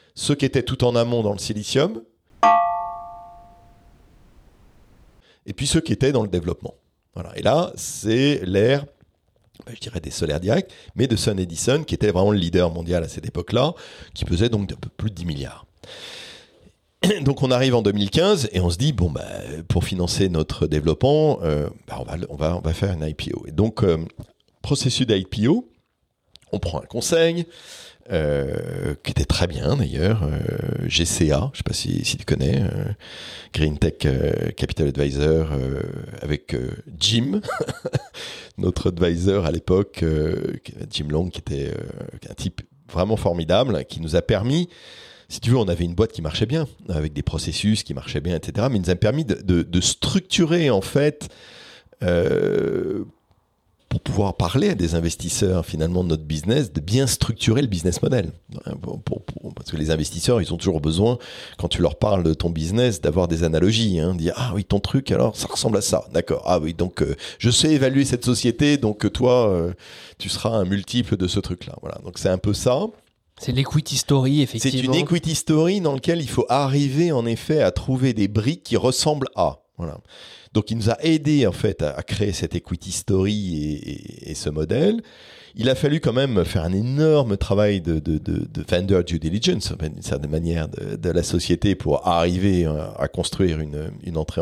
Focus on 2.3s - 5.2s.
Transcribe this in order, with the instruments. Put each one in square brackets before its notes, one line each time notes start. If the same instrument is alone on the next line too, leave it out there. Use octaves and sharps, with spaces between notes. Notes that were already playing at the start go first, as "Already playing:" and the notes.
[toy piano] F5 G#5 A5 C#6 D6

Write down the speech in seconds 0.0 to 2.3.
ceux qui étaient tout en amont dans le silicium,